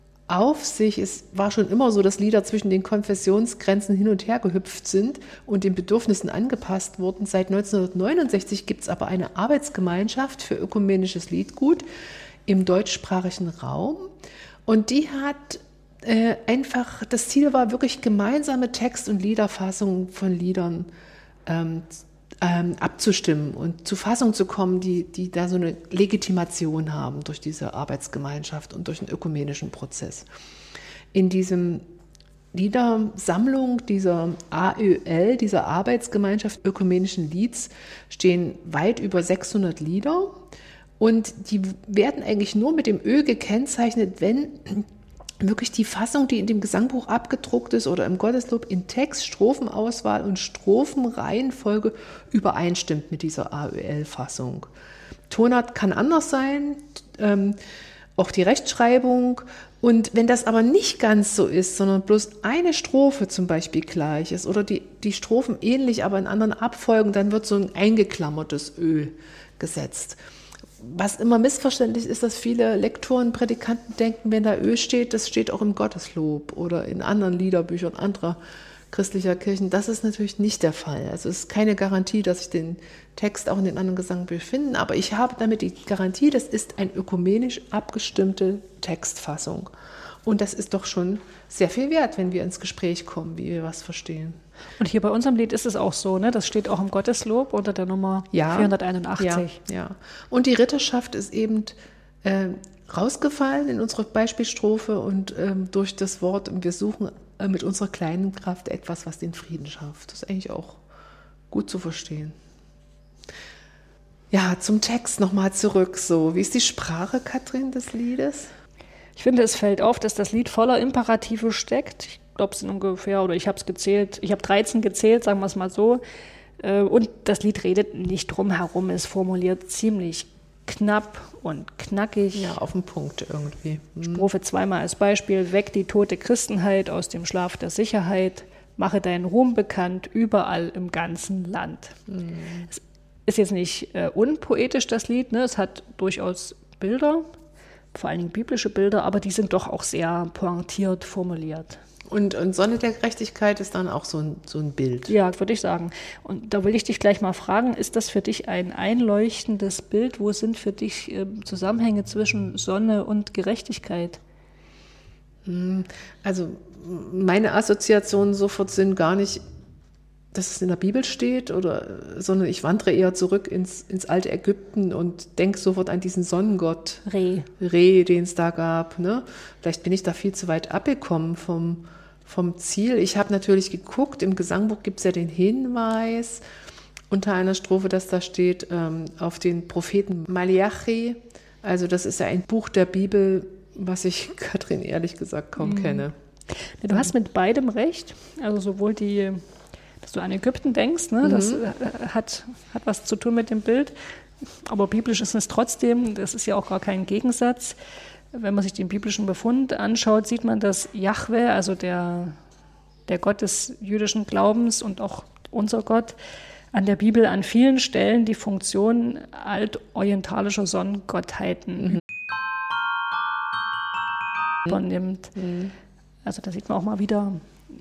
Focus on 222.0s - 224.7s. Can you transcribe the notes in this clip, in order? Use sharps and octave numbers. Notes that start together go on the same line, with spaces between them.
D#7
A5 C6 E6 G6
A#5 C#6 F6 G7
A5 D6 F#6
C#6 E6 G6 G7
F#7
A#5 C#6 E6 G6 E7
E7
D#7
A#5 D#6 G6 D7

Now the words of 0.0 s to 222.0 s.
auf sich. Es war schon immer so, dass Lieder zwischen den Konfessionsgrenzen hin und her gehüpft sind und den Bedürfnissen angepasst wurden. Seit 1969 gibt es aber eine Arbeitsgemeinschaft für ökumenisches Liedgut im deutschsprachigen Raum. Und die hat äh, einfach, das Ziel war wirklich gemeinsame Text- und Liederfassungen von Liedern ähm, ähm, abzustimmen und zu Fassungen zu kommen, die, die da so eine Legitimation haben durch diese Arbeitsgemeinschaft und durch den ökumenischen Prozess. In diesem Liedersammlung dieser AÖL, dieser Arbeitsgemeinschaft ökumenischen Lieds, stehen weit über 600 Lieder. Und die werden eigentlich nur mit dem Ö gekennzeichnet, wenn wirklich die Fassung, die in dem Gesangbuch abgedruckt ist oder im Gotteslob in Text, Strophenauswahl und Strophenreihenfolge übereinstimmt mit dieser AÖL-Fassung. Tonart kann anders sein, ähm, auch die Rechtschreibung. Und wenn das aber nicht ganz so ist, sondern bloß eine Strophe zum Beispiel gleich ist oder die, die Strophen ähnlich, aber in anderen Abfolgen, dann wird so ein eingeklammertes Ö gesetzt was immer missverständlich ist, dass viele Lektoren, Prädikanten denken, wenn da Ö steht, das steht auch im Gotteslob oder in anderen Liederbüchern anderer christlicher Kirchen. Das ist natürlich nicht der Fall. Also es ist keine Garantie, dass ich den Text auch in den anderen Gesangbüchern finde, aber ich habe damit die Garantie, das ist eine ökumenisch abgestimmte Textfassung. Und das ist doch schon sehr viel wert, wenn wir ins Gespräch kommen, wie wir was verstehen. Und hier bei unserem Lied ist es auch so, ne? Das steht auch im Gotteslob unter der Nummer ja, 481. Ja, ja. Und die Ritterschaft ist eben äh, rausgefallen in unserer Beispielstrophe und ähm, durch das Wort, wir suchen äh, mit unserer kleinen Kraft etwas, was den Frieden schafft. Das ist eigentlich auch gut zu verstehen. Ja, zum Text nochmal zurück. So, wie ist die Sprache, Katrin, des Liedes? Ich finde, es fällt auf, dass das Lied voller Imperative steckt. Ich glaube, es sind ungefähr, oder ich habe es gezählt, ich habe 13 gezählt, sagen wir es mal so. Äh, und das Lied redet nicht drum herum, es formuliert ziemlich knapp und knackig. Ja, auf den Punkt irgendwie. Mhm. Strophe zweimal als Beispiel, weg die tote Christenheit aus dem Schlaf der Sicherheit, mache deinen Ruhm bekannt überall im ganzen Land. Mhm. Es ist jetzt nicht äh, unpoetisch, das Lied, ne? es hat durchaus Bilder, vor allen Dingen biblische Bilder, aber die sind doch auch sehr pointiert formuliert. Und, und Sonne der Gerechtigkeit ist dann auch so ein, so ein Bild. Ja, würde ich sagen. Und da will ich dich gleich mal fragen, ist das für dich ein einleuchtendes Bild? Wo sind für dich äh, Zusammenhänge zwischen Sonne und Gerechtigkeit? Hm, also meine Assoziationen sofort sind gar nicht dass es in der Bibel steht, oder, sondern ich wandere eher zurück ins, ins alte Ägypten und denke sofort an diesen Sonnengott. Re. Re, den es da gab. Ne? Vielleicht bin ich da viel zu weit abgekommen vom, vom Ziel. Ich habe natürlich geguckt, im Gesangbuch gibt es ja den Hinweis unter einer Strophe, dass da steht, ähm, auf den Propheten Malachi. Also das ist ja ein Buch der Bibel, was ich, Katrin, ehrlich gesagt kaum mhm. kenne. Du hast mit beidem recht. Also sowohl die dass du an Ägypten denkst. Ne? Das mhm. Äh, hat, hat was zu tun mit dem Bild. Aber biblisch ist es trotzdem, das ist ja auch gar kein Gegensatz. Wenn man sich den biblischen Befund anschaut, sieht man, dass Jahwe, also der, der Gott des jüdischen Glaubens und auch unser Gott, an der Bibel an vielen Stellen die Funktion altorientalischer Sonnengottheiten mhm.